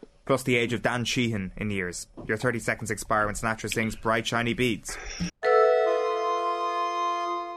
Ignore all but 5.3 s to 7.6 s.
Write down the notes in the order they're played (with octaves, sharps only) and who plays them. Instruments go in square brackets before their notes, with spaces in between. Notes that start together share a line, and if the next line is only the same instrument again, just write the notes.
[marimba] A4 B4 E6 [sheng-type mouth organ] E5 F#5
[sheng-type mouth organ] F4 C6 D#6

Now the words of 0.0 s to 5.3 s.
plus the age of Dan Sheehan in years. Your 30 seconds expire when Sinatra sings Bright Shiny Beads.